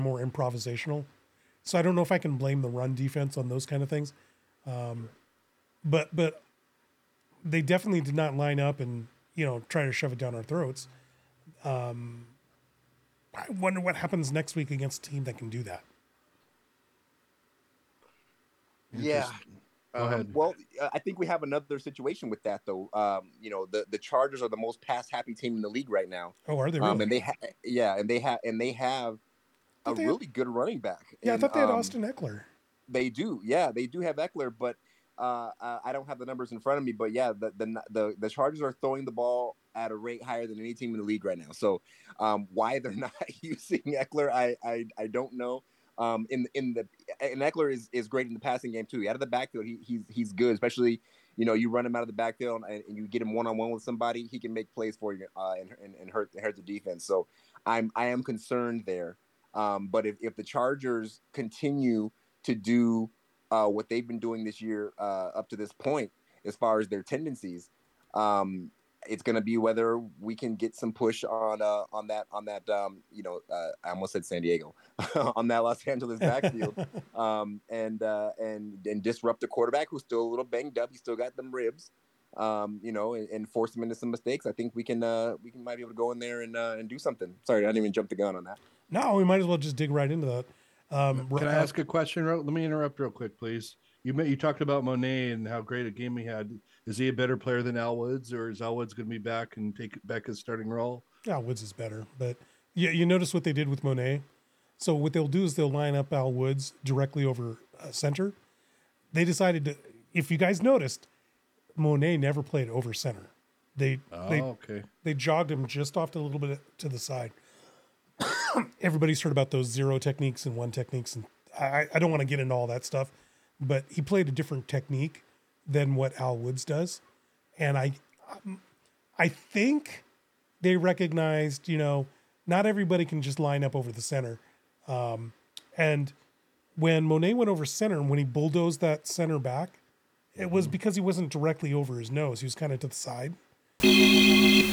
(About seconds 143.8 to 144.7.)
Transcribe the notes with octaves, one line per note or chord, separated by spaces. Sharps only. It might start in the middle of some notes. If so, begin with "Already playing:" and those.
G#3 C4 F#4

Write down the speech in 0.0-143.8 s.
more improvisational. So I don't know if I can blame the run defense on those kind of things. Um, but but they definitely did not line up and you know try to shove it down our throats. Um, I wonder what happens next week against a team that can do that. Yeah. Um. Well, uh, I think we have another situation with that, though. Um, you know, the, the Chargers are the most pass happy team in the league right now. Oh, are they really? Um, and they ha- yeah, and they have and they have a Thought they had- really good running back. yeah, I thought they had um, Austin Ekeler. They do, yeah, they do have Ekeler, but uh, uh, I don't have the numbers in front of me. But yeah, the, the the the Chargers are throwing the ball at a rate higher than any team in the league right now. So um, why they're not using Ekeler, I I, I don't know. Um, in in the and Ekeler is, is great in the passing game too. Out of the backfield, he, he's he's good, especially you know you run him out of the backfield and, and you get him one on one with somebody, he can make plays for you uh, and, and and hurt hurt the defense. So I'm I am concerned there. Um, but if, if the Chargers continue to do uh, what they've been doing this year uh, up to this point, as far as their tendencies, um, it's going to be whether we can get some push on uh, on that on that um, you know uh, I almost said San Diego on that Los Angeles backfield um, and uh, and and disrupt the quarterback who's still a little banged up. He's still got them ribs, um, you know, and, and force him into some mistakes. I think we can uh, we can might be able to go in there and uh, and do something. Sorry, I didn't even jump the gun on that. no, we might as well just dig right into that. Um, Can I ask a question? Let me interrupt real quick, please. You ma- you talked about Mone and how great a game he had. Is he a better player than Al Woods, or is Al Woods going to be back and take back his starting role? Yeah, Woods is better, but yeah, you notice what they did with Mone. So what they'll do is they'll line up Al Woods directly over uh, center. They decided to. If you guys noticed, Mone never played over center. They Oh, they okay. they jogged him just off to a little bit to the side. Everybody's heard about those zero techniques and one techniques, and I, I don't want to get into all that stuff, but he played a different technique than what Al Woods does, and I, um, I think they recognized, you know, not everybody can just line up over the center, um, and when Mone went over center and when he bulldozed that center back, it was because he wasn't directly over his nose; he was kind of to the side